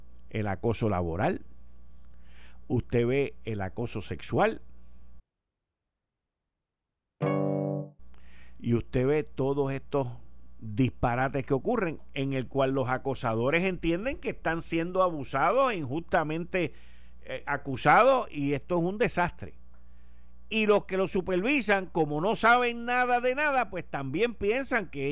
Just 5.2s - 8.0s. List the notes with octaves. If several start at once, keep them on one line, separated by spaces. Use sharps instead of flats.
G2 D3 C#5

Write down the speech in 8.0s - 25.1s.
y usted ve todos estos disparates que ocurren en el cual los acosadores entienden que están siendo abusados e injustamente eh, acusados y esto es un desastre. Y los que lo supervisan, como no saben nada de nada, pues también piensan que